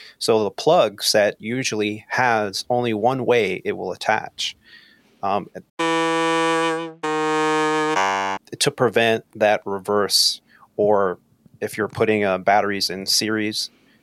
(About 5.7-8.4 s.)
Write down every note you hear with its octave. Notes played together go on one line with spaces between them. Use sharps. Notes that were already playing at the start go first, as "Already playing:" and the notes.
E3
D#3
G2